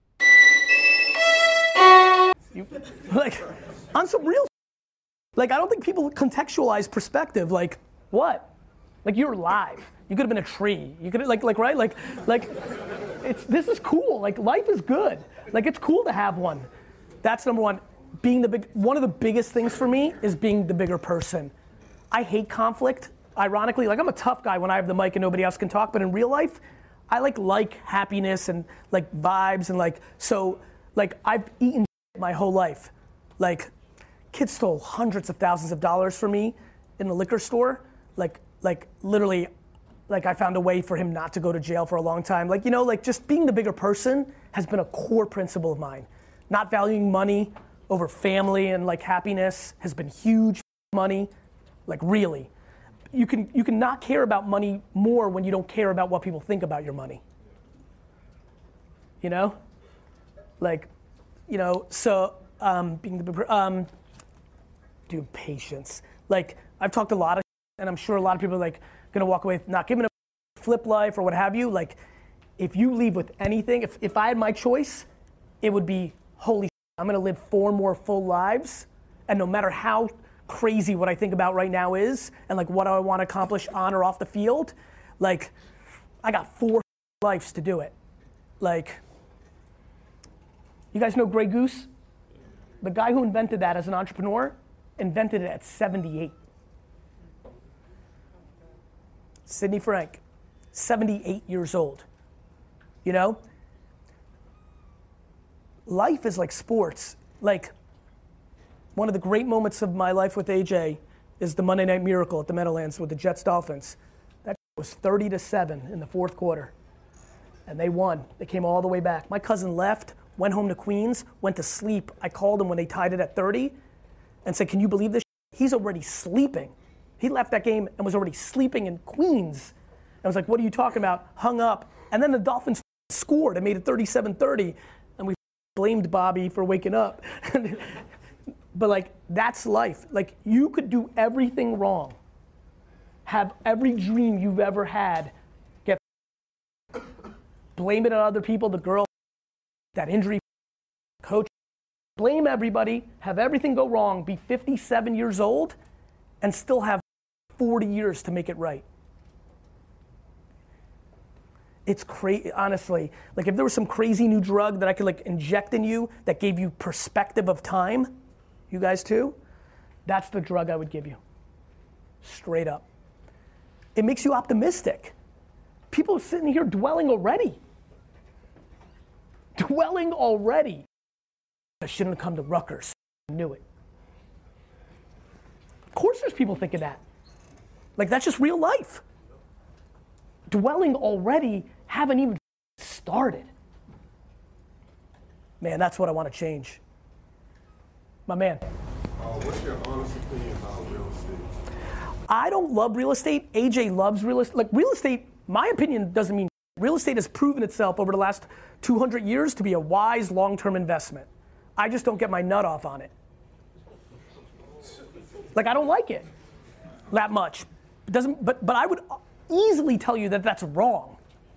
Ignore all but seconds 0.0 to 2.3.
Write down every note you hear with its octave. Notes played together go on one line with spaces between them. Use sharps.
B6
E7
E5
F#4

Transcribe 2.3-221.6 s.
You, like, on some real like, I don't think people contextualize perspective. Like, what? Like, you're alive. You could have been a tree. You could have, like, like, right? Like, like, it's, this is cool. Like, life is good. Like, it's cool to have one. That's number one. Being the big, one of the biggest things for me is being the bigger person. I hate conflict. Ironically, like, I'm a tough guy when I have the mic and nobody else can talk, but in real life, I like, like happiness and like vibes and like, so, like, I've eaten my whole life. Like, kids stole hundreds of thousands of dollars from me in the liquor store. Like, like literally, like I found a way for him not to go to jail for a long time. Like, you know, like just being the bigger person has been a core principle of mine. Not valuing money over family and like happiness has been huge. Money, like really. You can you can not care about money more when you don't care about what people think about your money. You know? Like, you know, so um, being the um, dude, patience. Like I've talked a lot of, and I'm sure a lot of people are like gonna walk away not giving a flip life or what have you. Like, if you leave with anything, if, if I had my choice, it would be holy. I'm gonna live four more full lives, and no matter how crazy what I think about right now is, and like what I want to accomplish on or off the field, like I got four lives to do it. Like, you guys know Grey Goose? The guy who invented that as an entrepreneur invented it at 78. Sidney Frank, 78 years old. You know? Life is like sports. Like, one of the great moments of my life with AJ is the Monday Night Miracle at the Meadowlands with the Jets Dolphins. That was 30 to 7 in the fourth quarter. And they won. They came all the way back. My cousin left, went home to Queens, went to sleep. I called him when they tied it at 30 and said, Can you believe this? He's already sleeping. He left that game and was already sleeping in Queens. I was like, What are you talking about? Hung up. And then the Dolphins scored and made it 37 30. Blamed Bobby for waking up. but like, that's life. Like, you could do everything wrong, have every dream you've ever had, get blame it on other people, the girl, that injury, coach blame everybody, have everything go wrong, be 57 years old, and still have 40 years to make it right. It's crazy, honestly. Like if there was some crazy new drug that I could like inject in you that gave you perspective of time, you guys too, that's the drug I would give you. Straight up. It makes you optimistic. People are sitting here dwelling already. Dwelling already. I shouldn't have come to Rutgers. I knew it. Of course, there's people thinking that. Like, that's just real life. Dwelling already, haven't even started. Man, that's what I want to change. My man. Uh, what's your honest opinion about real estate? I don't love real estate. AJ loves real estate. Like, real estate, my opinion doesn't mean real estate has proven itself over the last 200 years to be a wise long term investment. I just don't get my nut off on it. Like I don't like it that much. It doesn't, but, but I would easily tell you that that's wrong.